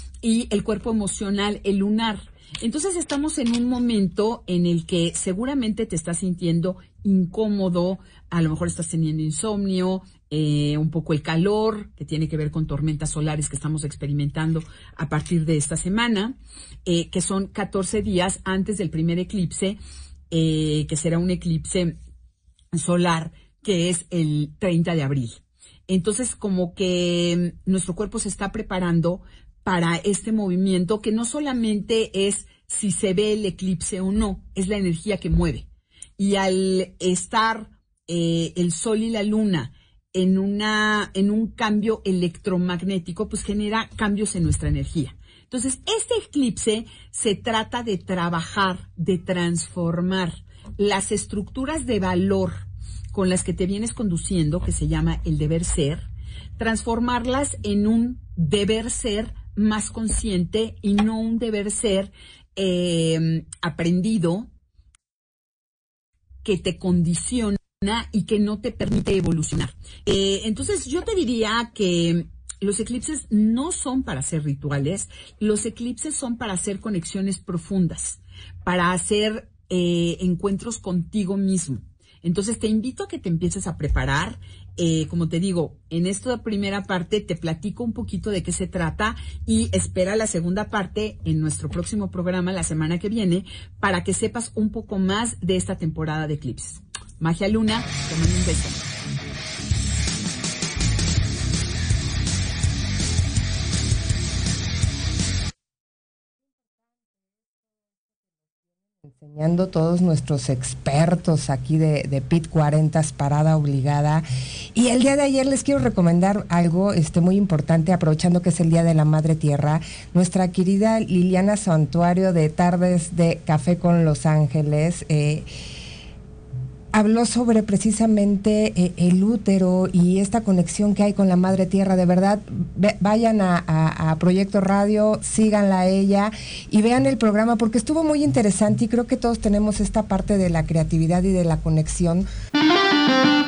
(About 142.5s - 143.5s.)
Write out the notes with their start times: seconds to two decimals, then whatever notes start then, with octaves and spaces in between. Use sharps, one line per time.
142.55 D4
142.62 D#4
142.69 F4
142.76 G4
142.92 D4
143.08 C4
143.25 D4